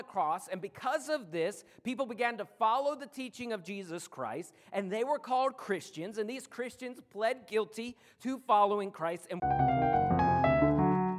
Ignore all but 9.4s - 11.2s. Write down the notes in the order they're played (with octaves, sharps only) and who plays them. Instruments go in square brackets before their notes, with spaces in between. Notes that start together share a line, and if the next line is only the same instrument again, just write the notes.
[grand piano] C#2 F#5
G5
C3 F#5
F5
D#3
G5
F#1 F#5
F2
G#5
C3
D2 E5
D3
F#3